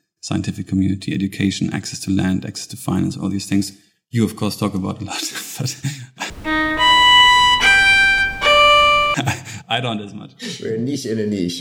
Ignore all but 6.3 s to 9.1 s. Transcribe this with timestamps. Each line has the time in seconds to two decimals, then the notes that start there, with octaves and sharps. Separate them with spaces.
6.45 D#4
6.78 B5
7.61 G5
8.42 D5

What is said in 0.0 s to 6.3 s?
Scientific community, education, access to land, access to finance, all these things. You, of course, talk about a lot, but